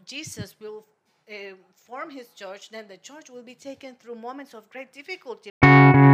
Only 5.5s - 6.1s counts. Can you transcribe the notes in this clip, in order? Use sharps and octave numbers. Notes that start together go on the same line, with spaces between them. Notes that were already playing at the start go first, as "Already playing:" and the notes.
C#3 F#4
C#3